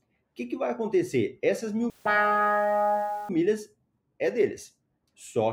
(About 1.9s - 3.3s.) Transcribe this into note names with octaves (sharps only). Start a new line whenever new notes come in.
G#3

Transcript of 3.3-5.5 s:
milhas é deles. Só